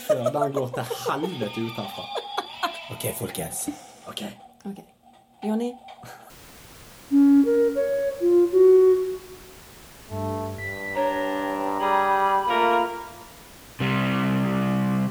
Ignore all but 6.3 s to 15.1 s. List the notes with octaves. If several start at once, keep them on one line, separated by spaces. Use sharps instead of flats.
C#4
A#4
C#5
F4
F#4
G2 A3
G2 B6
D4 C#5 A#5
G3 G#4 B5
A3 A#3 F4 A#4
C3 G3